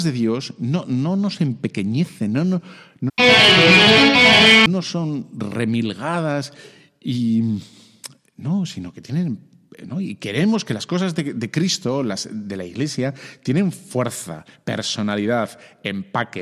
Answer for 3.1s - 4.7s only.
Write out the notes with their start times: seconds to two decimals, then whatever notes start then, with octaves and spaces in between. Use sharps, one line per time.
3.19 B3
3.29 A3
3.38 G#3
3.48 F#3
3.58 E3
3.67 F#3
3.77 G#3
3.87 A3
3.96 C#4
4.15 B3
4.25 A3
4.33 G#3
4.40 A3